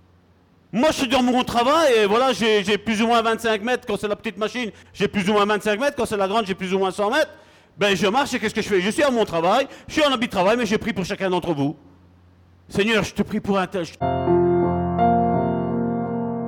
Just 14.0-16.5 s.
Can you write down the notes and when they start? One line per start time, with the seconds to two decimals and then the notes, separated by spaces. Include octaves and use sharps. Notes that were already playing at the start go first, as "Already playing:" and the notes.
Already playing: F2 C3 F5
14.27 F3
14.63 F2
14.98 A#3 F5
15.34 C3
15.68 A#3
16.04 A#3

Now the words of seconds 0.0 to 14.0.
Moi, je suis dans mon travail et voilà, j'ai plus ou moins 25 mètres quand c'est la petite machine, j'ai plus ou moins 25 mètres, quand c'est la grande, j'ai plus ou moins 100 mètres. Ben, je marche et qu'est-ce que je fais? Je suis à mon travail, je suis en habit de travail, mais j'ai pris pour chacun d'entre vous. Seigneur, je te prie pour un tel,